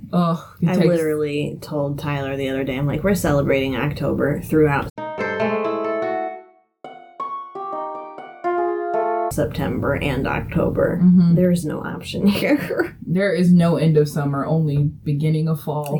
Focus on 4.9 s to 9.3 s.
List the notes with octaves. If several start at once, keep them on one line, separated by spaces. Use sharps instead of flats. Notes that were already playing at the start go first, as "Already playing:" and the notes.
D#4
G2 A4 C5
G#3 A3
E4
A4
F#4
F#5
C#6
G4
D#4
D6
F#5
F4
G#4
A3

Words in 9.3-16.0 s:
September and October. Mhm. There's no option here. There is no end of summer, only beginning of fall.